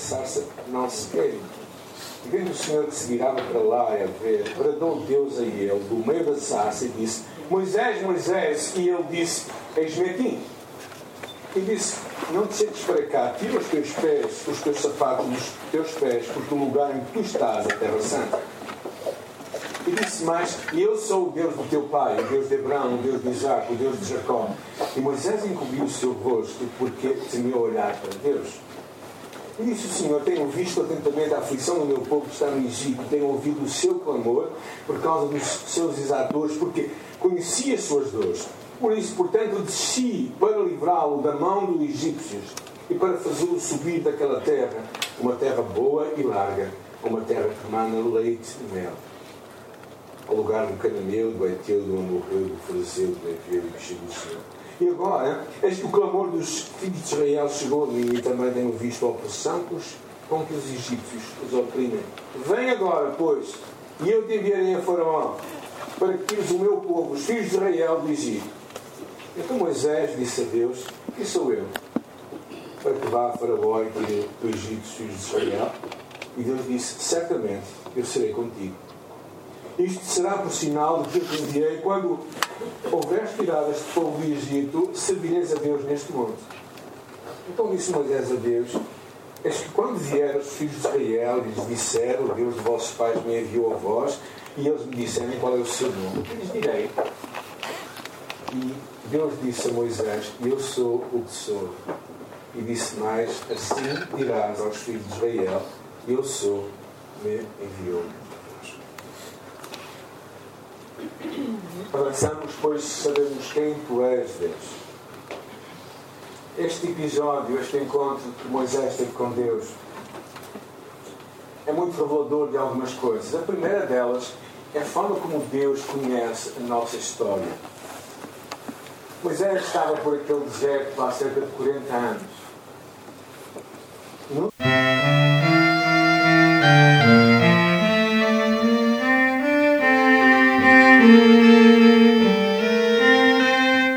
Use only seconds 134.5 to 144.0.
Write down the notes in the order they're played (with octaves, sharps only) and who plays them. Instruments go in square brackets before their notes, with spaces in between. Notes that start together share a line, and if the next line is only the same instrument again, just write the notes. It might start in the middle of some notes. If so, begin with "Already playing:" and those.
[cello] C3 [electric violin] E5
[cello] D3
[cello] E3 [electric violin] F5
[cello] E3
E3
[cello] D3 [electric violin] G5
[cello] A#2 [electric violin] F5
[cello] F3 [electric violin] E5
[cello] A3
[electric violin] D5
[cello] A#3
C4
D4
[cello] C4 [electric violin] A4
[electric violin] G4
[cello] C4
[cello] A#3 [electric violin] A4
[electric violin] A4
A4
[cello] G3
[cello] A3 [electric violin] A#4
[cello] C4
[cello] C4 [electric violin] C5